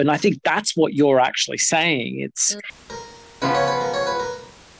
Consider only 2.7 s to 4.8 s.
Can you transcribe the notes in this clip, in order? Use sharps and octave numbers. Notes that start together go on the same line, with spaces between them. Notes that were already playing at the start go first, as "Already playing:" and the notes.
A#4
C#3 F3 B3 F4 B4
C#5
B4
A#4
C#5
B4
A#4